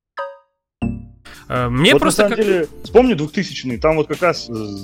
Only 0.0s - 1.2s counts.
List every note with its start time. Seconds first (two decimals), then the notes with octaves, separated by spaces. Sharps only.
0.17 C#5 A#5 B5 D#6 G6 G#6
0.82 G#1 F2 A#2 G3 A#3 E7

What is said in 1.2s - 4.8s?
Э, Мне вот просто на самом как- деле, вспомни 2000 там вот как раз с